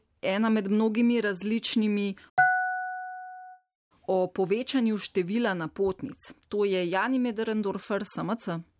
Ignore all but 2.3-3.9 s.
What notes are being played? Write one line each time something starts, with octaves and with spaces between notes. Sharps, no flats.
F#5 F#6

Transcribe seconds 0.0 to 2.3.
ena med mnogimi različnimi